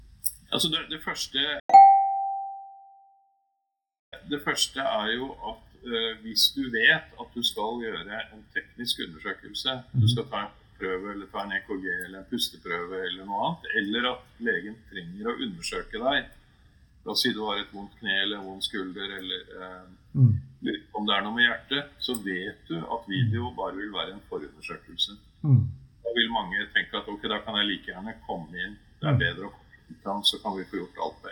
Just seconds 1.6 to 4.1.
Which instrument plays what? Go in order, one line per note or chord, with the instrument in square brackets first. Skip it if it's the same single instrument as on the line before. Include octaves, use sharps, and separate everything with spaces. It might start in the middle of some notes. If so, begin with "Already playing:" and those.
[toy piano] F5 G5